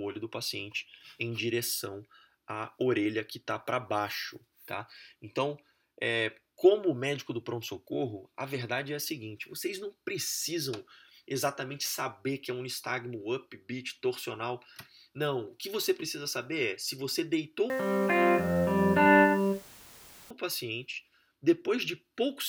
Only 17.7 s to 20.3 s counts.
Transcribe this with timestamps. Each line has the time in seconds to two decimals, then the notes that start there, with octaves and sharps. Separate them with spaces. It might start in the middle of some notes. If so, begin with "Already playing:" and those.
Already playing: C4
17.79 G3
18.09 C4 F4
18.38 F2
18.67 G3
18.96 G3 D4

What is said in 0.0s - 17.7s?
olho do paciente em direção à orelha que está para baixo, tá? Então, é, como médico do pronto-socorro, a verdade é a seguinte: vocês não precisam exatamente saber que é um nistagmo upbeat torsional. Não, o que você precisa saber é se você deitou